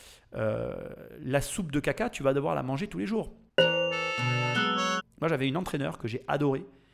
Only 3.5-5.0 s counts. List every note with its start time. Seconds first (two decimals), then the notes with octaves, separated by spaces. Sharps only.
3.58 E2 E3 A#4 C5 F7
3.92 A4
4.18 B2 D3
4.55 F#3 G#3 B3 E6 F#6 G7
4.77 C#5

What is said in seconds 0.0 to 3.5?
euh, la soupe de caca, tu vas devoir la manger tous les jours.